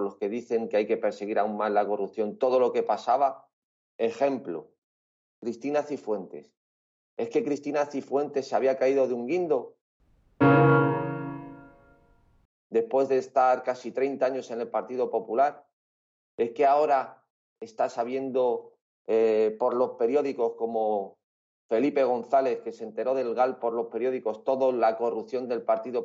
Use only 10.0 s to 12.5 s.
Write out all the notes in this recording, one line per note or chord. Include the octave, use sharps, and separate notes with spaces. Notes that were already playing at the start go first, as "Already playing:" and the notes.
C#3 E3 A#3 C#4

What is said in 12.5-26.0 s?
después de estar casi 30 años en el Partido Popular? ¿Es que ahora está sabiendo eh, por los periódicos como Felipe González, que se enteró del GAL por los periódicos, toda la corrupción del Partido